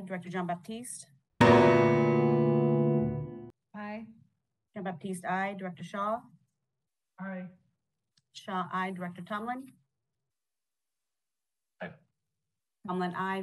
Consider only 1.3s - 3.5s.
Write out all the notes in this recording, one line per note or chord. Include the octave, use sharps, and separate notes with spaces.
D2 A#2 B3 F#4 A#5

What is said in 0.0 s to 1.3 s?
Director Jean-Baptiste?